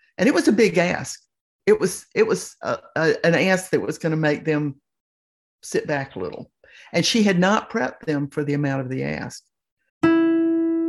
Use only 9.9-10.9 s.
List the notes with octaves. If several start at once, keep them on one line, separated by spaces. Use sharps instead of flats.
E4